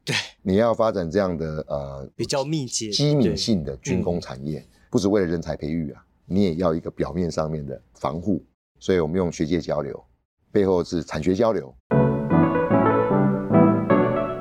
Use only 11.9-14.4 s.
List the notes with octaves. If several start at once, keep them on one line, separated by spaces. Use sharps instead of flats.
D2 C#3 F#3 A3 B4
F#2 E3 B3 D4 B4
C#5
B4
A2 F#3 C#4 E4 C#5
A4
B4
C#3 G3 D4
A2 E3 G3 B3 E4
B2 F#3 A3 D4 C#5
D5
E5